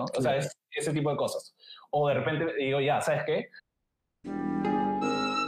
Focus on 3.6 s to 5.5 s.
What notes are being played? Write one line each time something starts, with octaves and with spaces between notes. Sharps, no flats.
E1 G3
G1 G#4
G#1 A#4 E6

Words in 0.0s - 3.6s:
O sea, es ese tipo de cosas. O de repente digo, ya, ¿sabes qué?